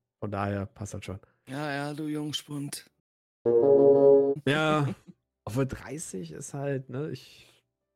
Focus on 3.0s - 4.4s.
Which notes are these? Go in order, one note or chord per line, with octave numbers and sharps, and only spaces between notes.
A#2
C#3
C#3
C#3